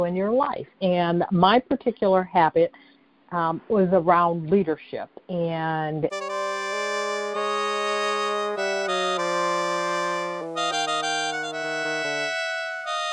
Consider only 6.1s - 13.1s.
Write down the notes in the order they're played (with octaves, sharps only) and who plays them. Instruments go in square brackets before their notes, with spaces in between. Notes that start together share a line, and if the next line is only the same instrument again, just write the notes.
[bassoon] G3 [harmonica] D5
[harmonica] C#5
C5 D5
[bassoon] G#3
[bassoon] G#3 [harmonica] C#5 D#5
[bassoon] G3 [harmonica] E5 F#5
[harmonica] F#5
[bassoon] F#3 [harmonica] D#5 F5
[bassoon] F3 [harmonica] C5 D5
[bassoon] E3
[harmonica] D#5 F5
[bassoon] D#3 [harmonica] F5 G5
[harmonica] D#5 F5
F5 G5
F#5
F5
E5 F#5
[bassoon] D#3
D#3
D3
[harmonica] D#5 F5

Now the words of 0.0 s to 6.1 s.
in your life and my particular habit um, was around leadership and